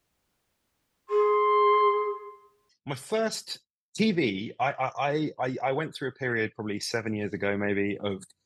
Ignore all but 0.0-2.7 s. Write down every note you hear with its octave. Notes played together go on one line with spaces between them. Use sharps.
G#4 C6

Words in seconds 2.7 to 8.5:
my first TV, I, I, I, I went through a period probably seven years ago, maybe of